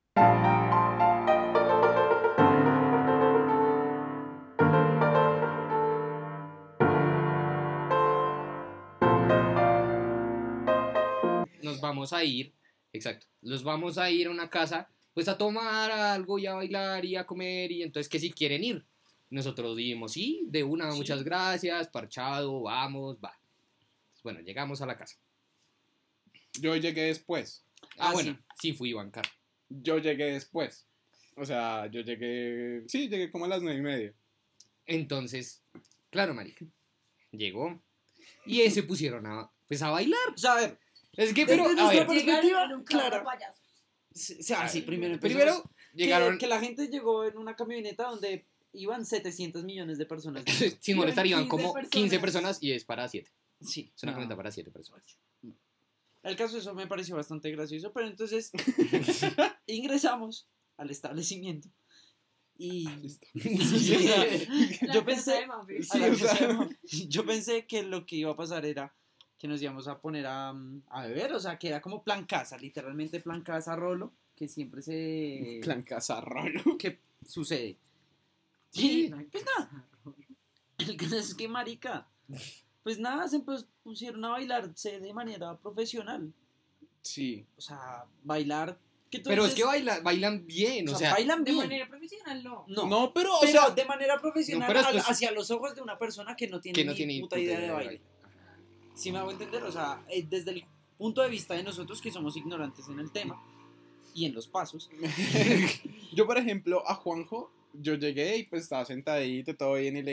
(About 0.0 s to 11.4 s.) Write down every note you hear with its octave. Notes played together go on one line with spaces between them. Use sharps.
A#1 A#2 G3 F5 A5
G5 A#5
A5 C6
F5 A5
D#5 G5
A#4 D5
A4 C5
A#4 D5
A4 C5
A#4
A#4
A1 G2 D3 A3 C4 A4 C5
A#4
A#4
A4 C5
A4 C5
A#4
A4
G2 D#3 A#3 A#4
A4 C5
A#4 D5
A4 C5
A#4
A4
G1 G2 D3 F3 A3 A#4
A4 C5
C2 A#2 F3 A4 C5
C5 D#5
D5 F5
C5 D#5
C5 D#5
F3 A#3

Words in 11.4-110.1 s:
nos vamos a ir, exacto, nos vamos a ir a una casa, pues a tomar algo y a bailar y a comer, y entonces que si quieren ir. Nosotros dijimos, sí, de una, muchas gracias, parchado, vamos, va. Bueno, llegamos a la casa. Yo llegué después. Ah, Ah, bueno, sí, fui Iván Carlos. Yo llegué después. O sea, yo llegué. Sí, llegué como a las nueve y media. Entonces, claro, marica, llegó y ahí se pusieron a, pues, a bailar. O sea, a ver, Es que, Desde pero, a nuestra ver, perspectiva, Llegaron claro. o sea, sí, primero empezamos- primero que- llegaron, Que, la gente llegó en una camioneta donde iban 700 millones de personas. sin molestar, iban 15 como 15 personas. personas y es para 7. Sí. Es una no. cuenta para 7 personas. El caso eso me pareció bastante gracioso, pero entonces ingresamos al establecimiento y yo casa pensé o casa sea. yo pensé que lo que iba a pasar era que nos íbamos a poner a, mm, a beber, o sea, que era como plan casa, literalmente plan casa rolo, que siempre se Plan Casarrolo. que sucede. Y pues nada, el caso es que marica, pues nada, se pusieron a bailarse de manera profesional. Sí. O sea, bailar. Que tú Pero es que baila- bailan bien, o sea, bailan De bien. manera profesional, no. No, No, pero, o pero sea. de manera profesional No, pero al- después- hacia los ojos de una persona que no tiene que no ni tiene puta idea de baile. Si me hago entender, o sea, eh, desde el punto de vista de nosotros que somos ignorantes en el tema y en los pasos, Yo, por ejemplo, a Juanjo, yo llegué y pues estaba sentadito, todo bien, y le